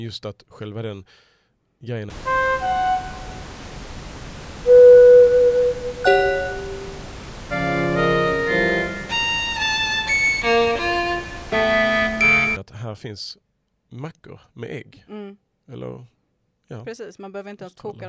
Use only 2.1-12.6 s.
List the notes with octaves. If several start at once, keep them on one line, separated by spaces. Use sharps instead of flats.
C5
F#5
B4
G4 C#5 F#5 F#6
C#3 F3 D5 F5
A#4 D#5
E3 F3 G3 F4
A#5
A5
C#7
A#3
F4
A3 B3 E5 G5
C#3 A4 D7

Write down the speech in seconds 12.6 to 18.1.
att här finns mackor med ägg. Mm. Eller, ja. Precis, man behöver inte ens koka